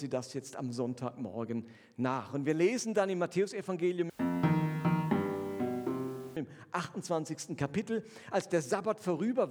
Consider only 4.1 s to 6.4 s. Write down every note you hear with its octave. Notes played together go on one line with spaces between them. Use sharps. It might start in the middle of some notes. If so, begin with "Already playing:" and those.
F2
D#3
D#3
G2
B2
C3